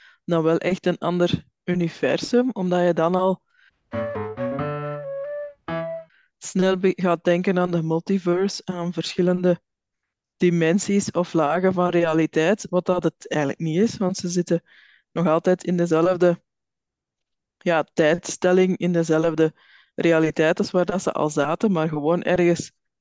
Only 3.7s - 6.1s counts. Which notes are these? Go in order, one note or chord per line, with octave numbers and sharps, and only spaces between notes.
A2 D5
G#2 A4
B2 C#5
C#3
D3 D5
D5
C#5
D5
E3 E5